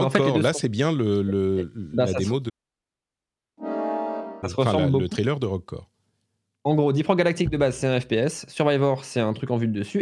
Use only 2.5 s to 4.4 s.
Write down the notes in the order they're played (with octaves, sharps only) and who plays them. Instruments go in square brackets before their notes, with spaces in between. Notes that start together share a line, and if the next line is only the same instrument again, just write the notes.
[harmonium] G3 A3 A#3 C#4 D#4